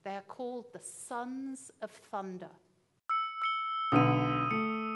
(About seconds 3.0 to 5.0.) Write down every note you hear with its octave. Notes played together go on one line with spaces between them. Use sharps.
E6 C#7
E6 C#7 G7
B1 D3 B3 D#6 E6 D#7
A3 C#7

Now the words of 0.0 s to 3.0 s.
They are called the Sons of Thunder.